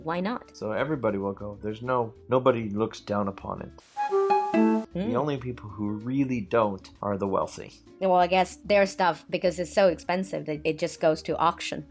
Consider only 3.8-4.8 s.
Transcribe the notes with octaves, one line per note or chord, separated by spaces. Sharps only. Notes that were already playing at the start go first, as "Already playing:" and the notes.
G#5
G4
G#5
A3 E4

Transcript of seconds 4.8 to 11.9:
The hmm. only people who really don't are the wealthy. Well, I guess their stuff, because it's so expensive, that it just goes to auction.